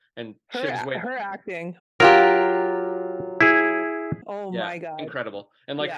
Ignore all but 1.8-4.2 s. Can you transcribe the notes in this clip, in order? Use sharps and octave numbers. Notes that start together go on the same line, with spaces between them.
F#3 F4 G4 A#4
E4 G#4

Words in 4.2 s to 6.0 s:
Oh yeah, my god. incredible. And like Yeah.